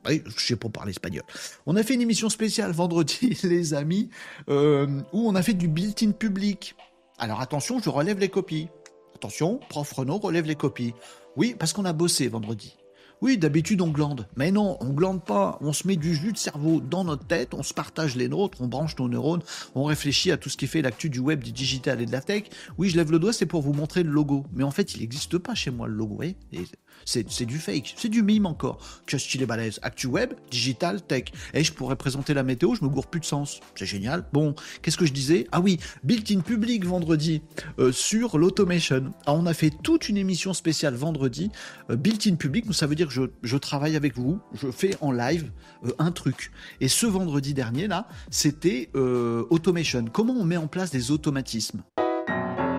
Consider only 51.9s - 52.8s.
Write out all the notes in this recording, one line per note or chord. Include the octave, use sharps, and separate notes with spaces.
E4 F#4 B4 D#5
A#1 F#2 B2 A#6
F1 F2 C#5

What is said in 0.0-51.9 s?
Oui, je sais pas parler espagnol. On a fait une émission spéciale vendredi, les amis, euh, où on a fait du built-in public. Alors attention, je relève les copies. Attention, prof Renault relève les copies. Oui, parce qu'on a bossé vendredi. Oui, d'habitude on glande. Mais non, on glande pas. On se met du jus de cerveau dans notre tête, on se partage les nôtres, on branche nos neurones, on réfléchit à tout ce qui fait l'actu du web, du digital et de la tech. Oui, je lève le doigt, c'est pour vous montrer le logo. Mais en fait, il n'existe pas chez moi le logo. Vous c'est du fake, c'est du mime encore. Que style balèze. Actu web, digital, tech. Et je pourrais présenter la météo, je me gourre plus de sens. C'est génial. Bon, qu'est-ce que je disais? Ah oui, built-in public vendredi euh, sur l'automation. Ah, on a fait toute une émission spéciale vendredi. Euh, built-in public, ça veut dire que je, travaille avec vous, je fais en live euh, un truc. Et ce vendredi dernier, là, c'était automation. Comment on met en place des automatismes?